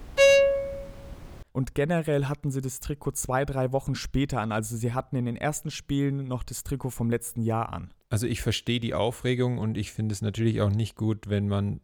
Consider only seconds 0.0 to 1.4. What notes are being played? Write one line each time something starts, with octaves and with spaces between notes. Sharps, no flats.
C#5